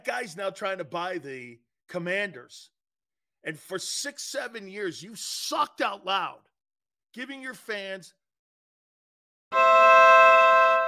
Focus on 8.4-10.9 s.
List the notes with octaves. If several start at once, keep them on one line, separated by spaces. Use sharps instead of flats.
C5 E5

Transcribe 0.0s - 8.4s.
guy's now trying to buy the Commanders. And for six, seven years, you sucked out loud, giving your fans